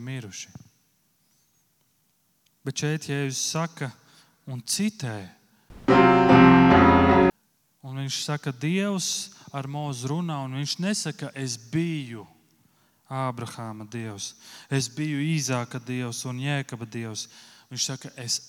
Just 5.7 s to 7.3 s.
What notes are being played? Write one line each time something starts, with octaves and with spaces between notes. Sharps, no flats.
C3 F#3 C4 F4
C2 C3 F3 C4
F1 F2 C#3 G#3
C#3 F#3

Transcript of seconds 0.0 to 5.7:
miruši. Bet šeit Jēzus saka un citē,